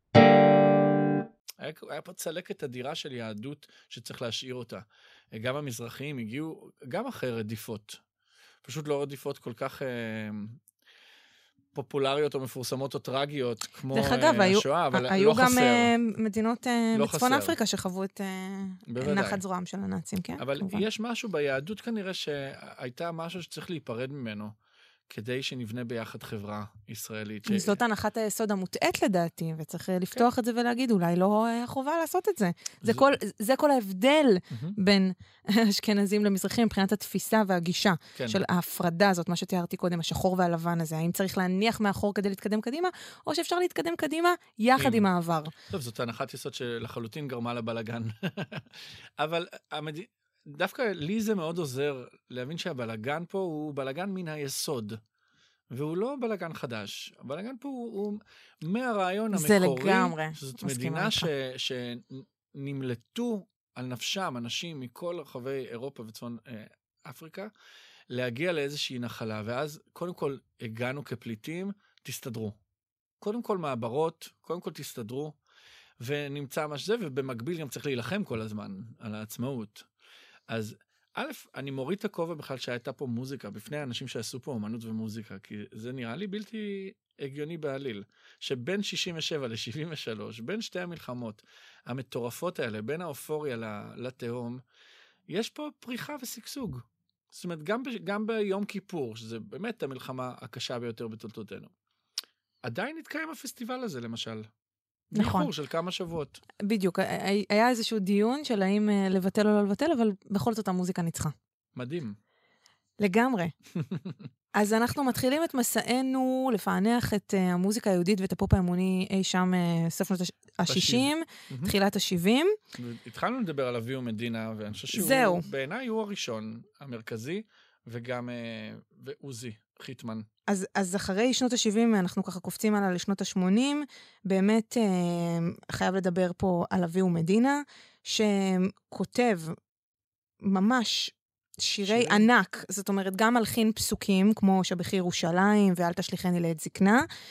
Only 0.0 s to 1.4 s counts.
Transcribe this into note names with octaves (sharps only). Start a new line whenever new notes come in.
D3 G3 A#3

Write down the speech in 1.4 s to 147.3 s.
היה, היה פה צלקת אדירה של יהדות שצריך להשאיר אותה. גם המזרחים הגיעו, גם אחרי רדיפות. פשוט לא רדיפות כל כך... אה, פופולריות או מפורסמות או טרגיות, כמו דרך אגב, אה, היו, השואה, אבל היו לא גם חסר. אה, מדינות אה, לא בצפון חסר. אפריקה שחוו את. נחת זרועם של הנאצים, כן? אבל כמובן. יש משהו ביהדות כנראה שהייתה משהו שצריך להיפרד ממנו, כדי שנבנה ביחד חברה ישראלית. ש- זאת הנחת היסוד המוטעית לדעתי, וצריך אה, לפתוח את זה ולהגיד, אולי לא חובה לעשות את זה. זה זה- כל- זה כל ההבדל מהמם, בין אשכנזים למזרחים מבחינת התפיסה והגישה כן. של ההפרדה הזאת, מה שתיארתי קודם, השחור והלבן הזה. האם צריך להניח מאחור כדי להתקדם קדימה, או שאפשר להתקדם קדימה יחד עם. עם העבר. טוב, זאת הנחת יסוד שלחלוטין גרמה לבלגן. אבל המד... דווקא לי זה מאוד עוזר להבין שהבלגן פה הוא בלגן מן היסוד. והוא לא בלגן חדש, הבלגן פה הוא, הוא מהרעיון זה המקורי, לגמרי, שזאת מסכימה מדינה. ש, שנמלטו על נפשם אנשים מכל רחבי אירופה וצפון אה, אפריקה, להגיע לאיזושהי נחלה, ואז קודם כל הגענו כפליטים, תסתדרו. קודם כל מעברות, קודם כל תסתדרו, ונמצא מה שזה, ובמקביל גם צריך להילחם כל הזמן על העצמאות. אז א', אני מוריד את הכובע בכלל שהייתה פה מוזיקה, בפני האנשים שעשו פה אומנות ומוזיקה, כי זה נראה לי בלתי הגיוני בעליל, שבין 67 ל-73, בין שתי המלחמות המטורפות האלה, בין האופוריה לתהום, יש פה פריחה ושגשוג. זאת אומרת, גם, ב- גם ביום כיפור, שזה באמת המלחמה הקשה ביותר בתולדותינו, עדיין התקיים הפסטיבל הזה, למשל. נכון. באיחור של כמה שבועות. בדיוק, היה- איזשהו דיון של האם אה, לבטל או לא לבטל, אבל בכל זאת המוזיקה ניצחה. מדהים. לגמרי. אז אנחנו מתחילים את מסענו לפענח את uh, המוזיקה היהודית ואת הפופ האמוני אי שם uh, סוף שנות ה-60, מהמם. תחילת ה-70. התחלנו לדבר על אבי ומדינה, ואני חושב שהוא. בעיניי הוא הראשון, המרכזי, וגם, אה, ועוזי חיטמן. אז, אז אחרי שנות ה-70, אנחנו ככה קופצים הלאה לשנות ה-80, באמת אה, חייב לדבר פה על אבי ומדינה, שכותב ממש שירי שירים. ענק, זאת אומרת, גם מלחין פסוקים, כמו שבחי ירושלים ואל תשליכני לעת זקנה,